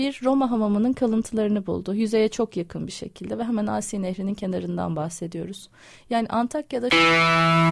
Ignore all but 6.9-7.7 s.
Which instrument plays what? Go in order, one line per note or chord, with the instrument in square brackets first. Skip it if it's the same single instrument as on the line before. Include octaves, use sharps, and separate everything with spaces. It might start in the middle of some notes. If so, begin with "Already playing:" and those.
[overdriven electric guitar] E3